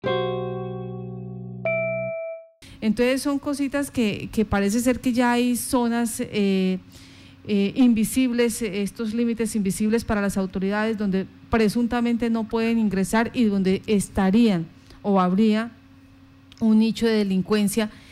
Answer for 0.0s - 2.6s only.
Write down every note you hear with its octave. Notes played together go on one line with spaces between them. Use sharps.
B1 F#4 G4 C5
E5 D7